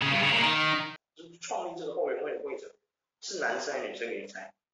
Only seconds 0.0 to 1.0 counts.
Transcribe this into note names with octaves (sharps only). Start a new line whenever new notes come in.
C#3
G2
C#3
A#2
D#3